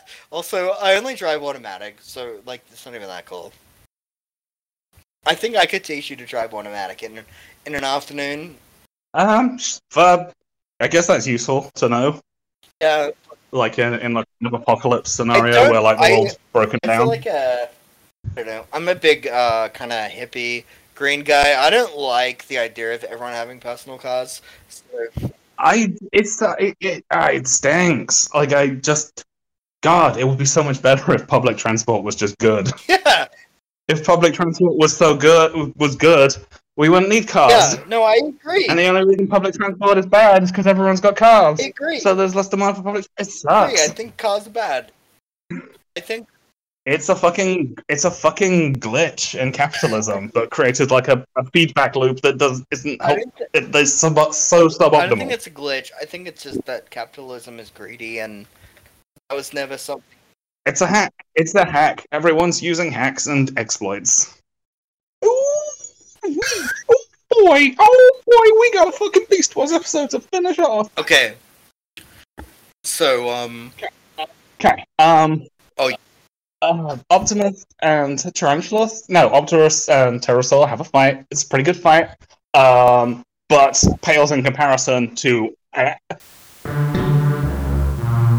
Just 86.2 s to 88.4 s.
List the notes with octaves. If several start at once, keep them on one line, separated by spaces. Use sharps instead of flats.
D3
C#3 F#3
C#2
A#2